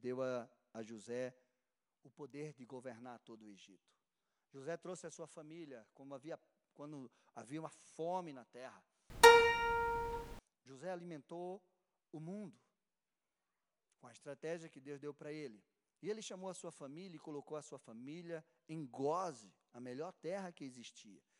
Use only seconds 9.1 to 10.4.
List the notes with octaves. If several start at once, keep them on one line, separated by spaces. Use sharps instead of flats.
A#4 A#5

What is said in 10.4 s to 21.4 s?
José alimentou o mundo com a estratégia que Deus deu para ele. E ele chamou a sua família e colocou a sua família em Goze, a melhor terra que existia.